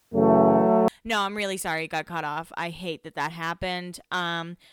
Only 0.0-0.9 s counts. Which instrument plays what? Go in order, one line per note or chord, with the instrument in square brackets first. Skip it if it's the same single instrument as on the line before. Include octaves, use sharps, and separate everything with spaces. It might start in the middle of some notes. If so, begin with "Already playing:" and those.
[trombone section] F#2 C#3 E3 F#3 A3